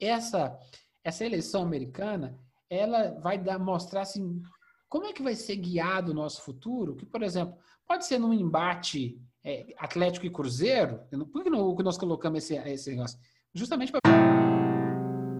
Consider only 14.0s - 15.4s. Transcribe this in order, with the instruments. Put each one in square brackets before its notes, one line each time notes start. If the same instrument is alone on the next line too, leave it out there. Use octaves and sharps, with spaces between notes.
[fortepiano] A2 [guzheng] C3 F#3 G#3